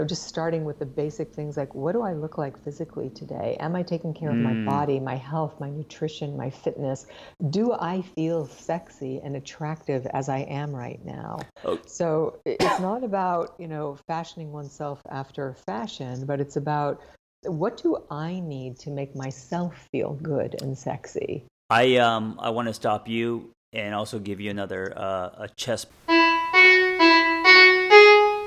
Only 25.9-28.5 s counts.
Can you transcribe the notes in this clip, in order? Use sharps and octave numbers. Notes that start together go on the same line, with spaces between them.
E4
F#4
E4
F#4
G#4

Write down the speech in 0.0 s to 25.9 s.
know, just starting with the basic things like what do I look like physically today? Am I taking care of my mm. body, my health, my nutrition, my fitness? Do I feel sexy and attractive as I am right now? Oh. So it's not about, you know, fashioning oneself after fashion, but it's about what do I need to make myself feel good and sexy? I um I want to stop you and also give you another uh, a chest